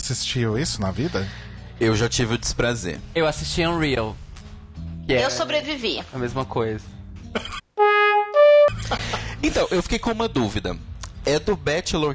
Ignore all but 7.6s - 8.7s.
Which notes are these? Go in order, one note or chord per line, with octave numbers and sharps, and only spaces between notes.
G#4
D5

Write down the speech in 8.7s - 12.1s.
Então, eu fiquei com uma dúvida. É do Bachelor